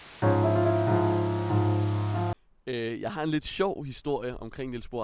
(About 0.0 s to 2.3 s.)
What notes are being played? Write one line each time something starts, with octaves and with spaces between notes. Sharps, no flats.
G#2 F3 C#4
E4
F4
E4
G#2 F3
G#2 F3
F3 F4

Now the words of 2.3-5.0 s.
Øh, jeg har en lidt sjov historie omkring Niels Spor.